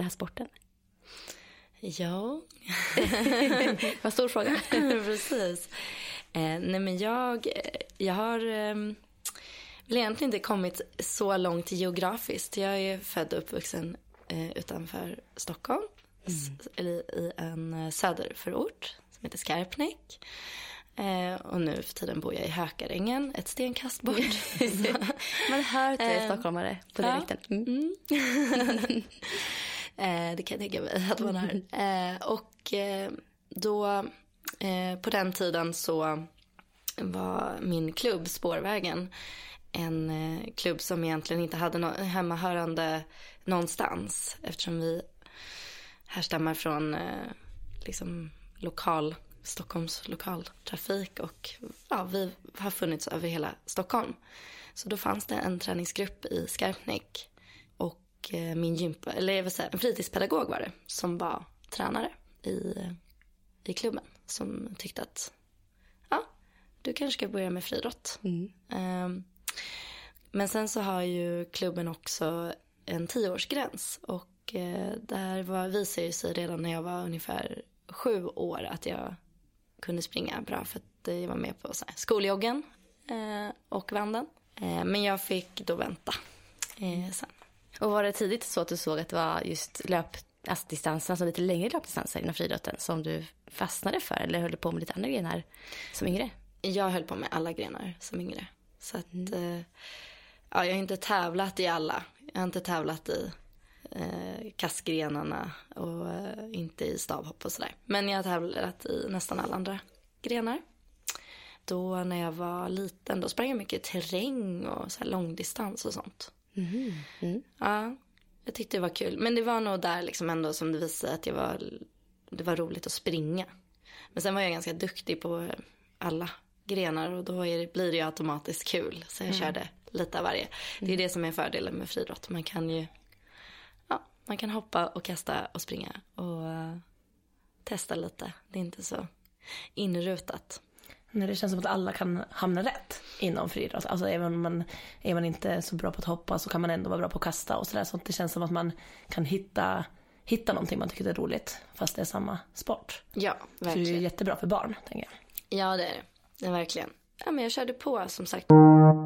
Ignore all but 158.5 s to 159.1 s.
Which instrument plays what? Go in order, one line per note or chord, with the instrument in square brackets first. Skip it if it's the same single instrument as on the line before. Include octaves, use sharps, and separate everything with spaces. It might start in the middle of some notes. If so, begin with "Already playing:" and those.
Already playing: [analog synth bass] D#3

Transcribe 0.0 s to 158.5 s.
här sporten? Ja, Vad stor fråga. precis. Eh, nej men jag, jag har eh, väl egentligen inte kommit så långt geografiskt. Jag är född och uppvuxen eh, utanför Stockholm. S- eller i en eh, söderförort som heter Skarpnäck. Eh, och nu för tiden bor jag i Hökarängen, ett stenkast bort. Man hör att du är Eh, stockholmare på ja. dialekten. Mm. Eh, det kan jag tänka mig att man har. Eh, och eh, då, på den tiden så var min klubb Spårvägen en eh, klubb som egentligen inte hade no- hemmahörande någonstans. Eftersom vi härstammar från eh, liksom lokal, Stockholms lokaltrafik och ja, vi har funnits över hela Stockholm. Så då fanns det en träningsgrupp i Skarpnäck och eh, min gympa, eller jag vill säga en fritidspedagog var det som var tränare i, i klubben som tyckte att ja, du kanske ska börja med friidrott. Ehm, men sen så har ju klubben också en tioårsgräns och eh, där var, visade ju sig redan när jag var ungefär sju år att jag kunde springa bra för att eh, jag var med på så här, skoljoggen eh, och vanden. Eh, men jag fick då vänta sen. Och var det tidigt så att du såg att det var just löp, alltså distansen, alltså lite längre löpdistanser inom friidrotten som du fastnade för eller höll du på med lite andra grenar som yngre? Jag höll på med alla grenar som yngre. Så att, eh, ja, jag har inte tävlat i alla. Jag har inte tävlat i eh, kastgrenarna och eh, inte i stavhopp och sådär. Men jag har tävlat i nästan alla andra grenar. Då när jag var liten, då sprang jag mycket terräng och så långdistans och sånt. Ja, jag tyckte det var kul. Men det var nog där liksom ändå som det visade att jag var, det var roligt att springa. Men sen var jag ganska duktig på alla grenar och då är blir det ju automatiskt kul. Så jag körde lite av varje. Det är det som är fördelen med friidrott. Man kan ju ja, man kan hoppa och kasta och springa och eh, testa lite. Det är inte så inrutat. Nej, det känns som att alla kan hamna rätt inom friidrott. Alltså även om man, är man inte så bra på att hoppa så kan man ändå vara bra på att kasta och sådär. Så det känns som att man kan hitta, hitta någonting man tycker är roligt fast det är samma sport. Ja, Så det är verkligen. jättebra för barn, tänker jag. Ja, det är det. Är verkligen. Ja, men jag körde på som sagt